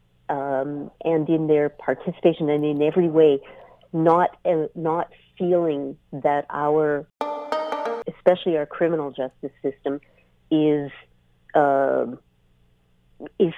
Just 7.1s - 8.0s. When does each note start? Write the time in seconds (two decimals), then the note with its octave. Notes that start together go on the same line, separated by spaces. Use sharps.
7.21 D4
7.52 D#4
7.72 D4
7.85 A#3